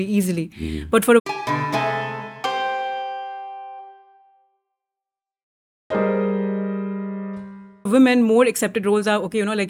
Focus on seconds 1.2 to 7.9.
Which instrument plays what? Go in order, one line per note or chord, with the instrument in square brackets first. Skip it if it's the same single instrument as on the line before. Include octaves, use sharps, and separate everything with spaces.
[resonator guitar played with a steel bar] G4 G#5
B2 D3
C3 G#3 A3 A4 G#5
[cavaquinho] G4 C5
[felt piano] G3 G#4 A#4 C5 D#5